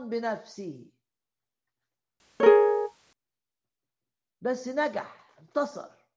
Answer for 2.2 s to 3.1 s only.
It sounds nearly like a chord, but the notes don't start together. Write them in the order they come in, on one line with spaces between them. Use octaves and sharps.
C#5 A#4 G#4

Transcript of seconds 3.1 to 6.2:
بس نجح. انتصر